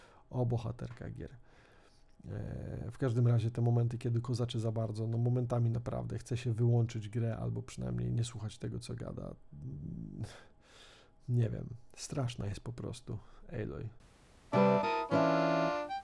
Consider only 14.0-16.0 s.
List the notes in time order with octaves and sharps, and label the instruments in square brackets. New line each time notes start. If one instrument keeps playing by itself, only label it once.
[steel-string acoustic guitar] C3 G3 B4 [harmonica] D5 E5 A5
[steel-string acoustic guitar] E4 [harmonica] A#4 A5 D#6
[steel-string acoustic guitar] E3 C#4 E5 [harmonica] D4 F4
[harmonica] G5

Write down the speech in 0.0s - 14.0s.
o bohaterkach gier. E, w każdym razie te momenty, kiedy kozaczy za bardzo, no momentami naprawdę chce się wyłączyć grę albo przynajmniej nie słuchać tego, co gada. Nie wiem, straszna jest po prostu Aloy.